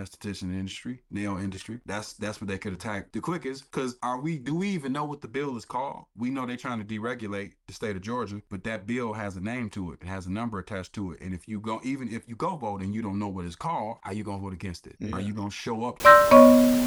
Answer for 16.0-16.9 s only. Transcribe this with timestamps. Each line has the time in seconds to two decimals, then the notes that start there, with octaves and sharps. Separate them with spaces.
16.05 D5 C6 E6 G6 A#6
16.31 B3 C#5 D#5 C#6